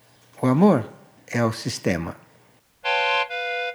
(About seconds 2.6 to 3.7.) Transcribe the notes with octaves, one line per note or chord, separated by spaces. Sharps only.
B4 C#5 F5 G5 A5 C6
B4 F5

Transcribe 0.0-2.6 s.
O amor é o sistema.